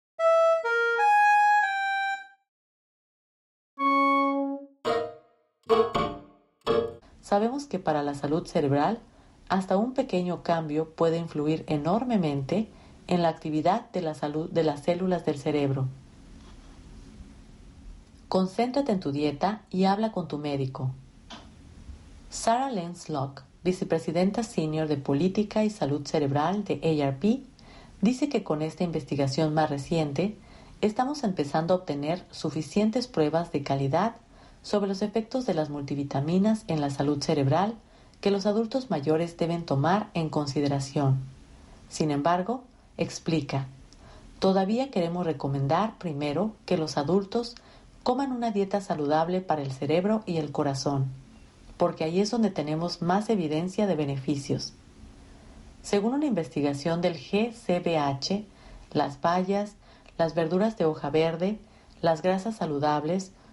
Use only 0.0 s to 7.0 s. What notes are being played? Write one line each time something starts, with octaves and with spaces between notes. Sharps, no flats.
E5
A#4
G#5
G5
C#4 C#6
D#4 E4 A#4 B4 D#5 F5
A3 A#3 E4 G#4 F#5
F3 G#3 D4 D#4 F4 F#4
F2 A#2 G#4 D5 A5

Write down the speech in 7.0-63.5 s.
sabemos que para la salud cerebral, hasta un pequeño cambio puede influir enormemente en la actividad de la salud de las células del cerebro. Concéntrate en tu dieta y habla con tu médico. Sarah Lenz Locke, vicepresidenta senior de Política y Salud Cerebral de ARP, dice que con esta investigación más reciente estamos empezando a obtener suficientes pruebas de calidad sobre los efectos de las multivitaminas en la salud cerebral que los adultos mayores deben tomar en consideración. Sin embargo, explica, todavía queremos recomendar primero que los adultos coman una dieta saludable para el cerebro y el corazón, porque ahí es donde tenemos más evidencia de beneficios. Según una investigación del GCBH, las bayas, las verduras de hoja verde, las grasas saludables,